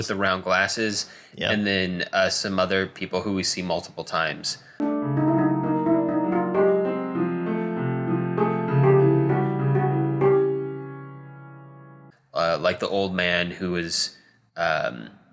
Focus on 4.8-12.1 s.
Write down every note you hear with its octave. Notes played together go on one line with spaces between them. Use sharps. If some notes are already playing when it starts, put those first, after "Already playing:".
Already playing: A3 D4
C#3
D#4
E4
F#3
D#4
A#3 D#4
E4
D4
D#4
F#3
F4
G#3 G4
C4
F3
A3
C3
F3
A3 G#4
C#3
G4
E3
G3 F#4
C#3
F#4
E3
C#4 G4